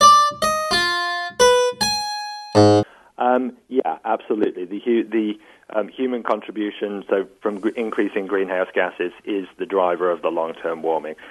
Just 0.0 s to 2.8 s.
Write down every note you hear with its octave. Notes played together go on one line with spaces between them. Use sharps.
D5
D#5
F4
B4
G#5
G#2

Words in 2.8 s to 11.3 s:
Um, yeah, absolutely. The the um, human contribution, so from increasing greenhouse gases, is the driver of the long-term warming.